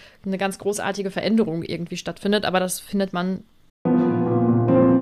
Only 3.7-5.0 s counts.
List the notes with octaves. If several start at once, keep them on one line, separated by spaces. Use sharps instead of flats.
F3 B3
A#2
A#2
A#2
F3 C4